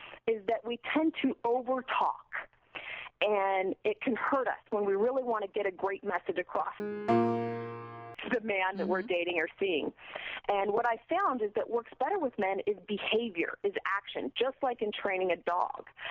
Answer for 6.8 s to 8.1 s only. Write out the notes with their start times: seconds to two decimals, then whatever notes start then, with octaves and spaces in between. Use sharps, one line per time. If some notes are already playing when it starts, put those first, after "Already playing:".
Already playing: G#3
7.08 A#2 A#3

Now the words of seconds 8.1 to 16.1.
to the man that mm-hmm. we're dating or seeing. And what I found is that works better with men is behavior, is action, just like in training a dog.